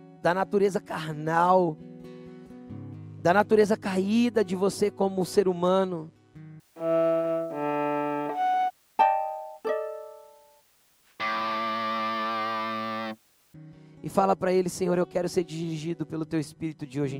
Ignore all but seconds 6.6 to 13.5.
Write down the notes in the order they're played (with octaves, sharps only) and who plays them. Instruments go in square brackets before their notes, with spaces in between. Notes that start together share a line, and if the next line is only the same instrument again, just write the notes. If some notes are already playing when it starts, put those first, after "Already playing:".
[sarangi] E3
D3
F#5
[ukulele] D5 D#5 G5 A5
A4 D5 D#5
[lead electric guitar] A2 [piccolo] D6